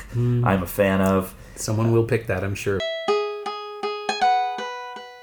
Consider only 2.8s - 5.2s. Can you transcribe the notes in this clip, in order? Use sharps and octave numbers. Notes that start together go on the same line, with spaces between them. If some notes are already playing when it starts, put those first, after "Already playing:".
Already playing: E5
G#4
G#4
G#4
G#5
B4 F#5
B4
B4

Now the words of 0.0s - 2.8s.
Hmm. I'm a fan of. Someone will pick that, I'm sure.